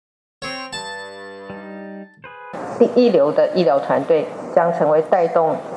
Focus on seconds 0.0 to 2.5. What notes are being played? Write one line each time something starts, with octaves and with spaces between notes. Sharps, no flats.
C4 C#5
G2 A5
G3 D#4
G#4 B4 C5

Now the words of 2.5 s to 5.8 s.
第一流的医疗团队。将成为带动